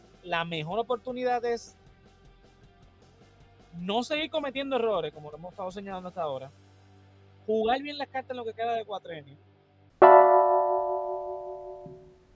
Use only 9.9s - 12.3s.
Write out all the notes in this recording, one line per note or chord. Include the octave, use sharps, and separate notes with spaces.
F#4 D5 E5 F5 A5 B5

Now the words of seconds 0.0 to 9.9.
la mejor oportunidad es no seguir cometiendo errores, como lo hemos estado señalando hasta ahora, jugar bien las cartas en lo que queda de cuatrenio,